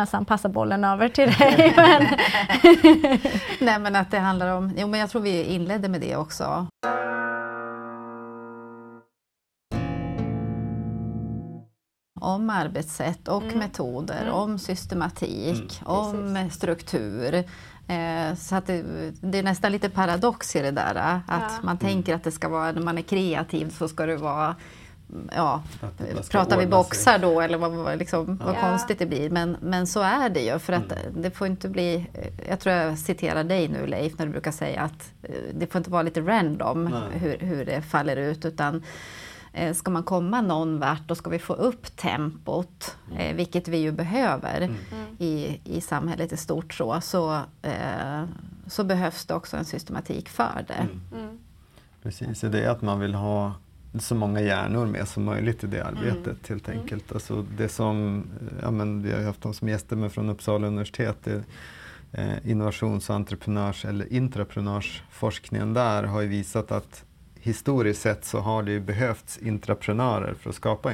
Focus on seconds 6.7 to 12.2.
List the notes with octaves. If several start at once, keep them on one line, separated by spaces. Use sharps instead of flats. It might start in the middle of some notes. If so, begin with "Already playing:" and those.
A#2 A#3 B3
F1 A#2 E3 C#4
C#2 A2 A3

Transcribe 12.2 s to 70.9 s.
om arbetssätt och mm. metoder, mm. om systematik, mm. om Precis. struktur. Eh, så att det, det, är nästan lite paradox i det där, att ja. man tänker att det ska vara, när man är kreativ så ska det vara ja, pratar vi boxar sig. då eller vad, vad, liksom, vad Ja. konstigt det blir. Men, men så är det ju för att Mm. det får inte bli, jag tror jag citerar dig nu Leif när du brukar säga att eh, det får inte vara lite random Nej. hur, hur det faller ut utan eh, ska man komma någon vart då ska vi få upp tempot, eh, vilket vi ju behöver Mm. i, i samhället i stort så, så, eh, så behövs det också en systematik för det. Mm. Mm. Precis, det är att man vill ha så många hjärnor med som möjligt i det Mm. arbetet helt enkelt. Alltså det som, ja men vi har haft dem som gäster med från Uppsala universitet. Det, eh, innovations och entreprenörs eller intraprenörsforskningen där har ju visat att historiskt sett så har det ju behövts intraprenörer för att skapa